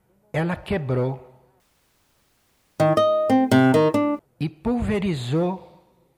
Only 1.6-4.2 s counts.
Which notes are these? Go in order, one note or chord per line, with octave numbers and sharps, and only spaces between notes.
D#3
D#5
C4
C3
D#3
D4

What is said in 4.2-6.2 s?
e pulverizou